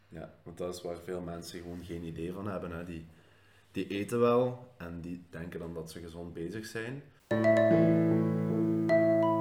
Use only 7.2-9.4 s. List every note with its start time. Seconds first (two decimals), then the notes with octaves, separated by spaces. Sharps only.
7.31 A2 D5
7.44 E5
7.57 D5
7.71 E3 A3 E4
8.11 A2
8.50 E3 A3 E4
8.89 A2 E5
9.23 B5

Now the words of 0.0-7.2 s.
Ja, want dat is waar veel mensen gewoon geen idee van hebben. Hè. Die, die eten wel en die denken dan dat ze gezond bezig zijn.